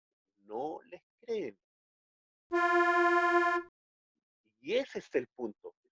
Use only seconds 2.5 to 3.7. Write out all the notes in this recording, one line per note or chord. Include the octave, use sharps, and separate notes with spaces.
F4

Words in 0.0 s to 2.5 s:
no les creen.